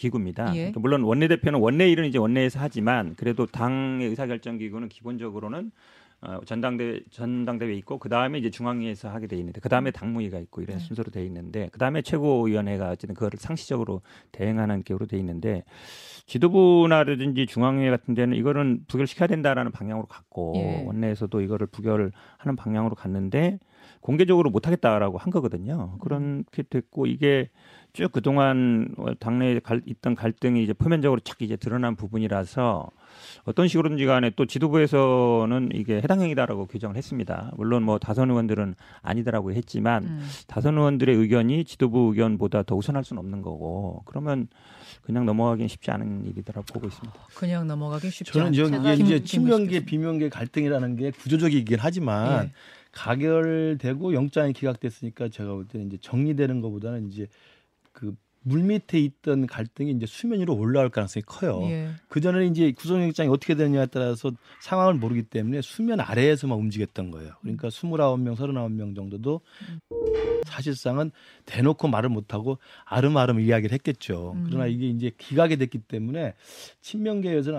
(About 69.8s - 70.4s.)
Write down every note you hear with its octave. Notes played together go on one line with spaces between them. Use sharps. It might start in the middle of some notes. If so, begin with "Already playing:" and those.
A#4
A4
A#4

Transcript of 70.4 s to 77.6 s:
사실상은 대놓고 말을 못하고 아름아름 이야기를 했겠죠. 음. 그러나 이게 이제 기각이 됐기 때문에 친명계에서는